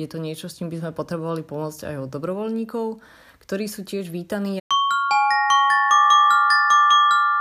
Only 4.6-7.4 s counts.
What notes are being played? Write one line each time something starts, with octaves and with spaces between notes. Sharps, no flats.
C#6
F6
G#5
A#6
C#6
A6
D6
D6
F6
A6
D6
D6
F6